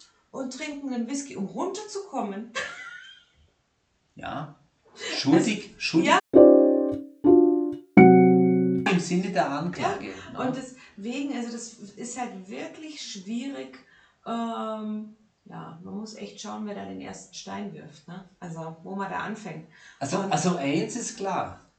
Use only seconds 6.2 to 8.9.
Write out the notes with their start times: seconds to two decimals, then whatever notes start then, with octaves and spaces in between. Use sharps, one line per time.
6.33 C#4 D#4 F4 G4 C5 D5
7.24 D4 F4 F#4
7.97 C3 F#3 F#5 C#7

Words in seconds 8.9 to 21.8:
im Sinne der Anklage. ne? Und deswegen, also das ist halt wirklich schwierig. Ähm, ja, man muss echt schauen, wer da den ersten Stein wirft. Ne? Also, wo man da anfängt. Also, Und- also eins ist klar,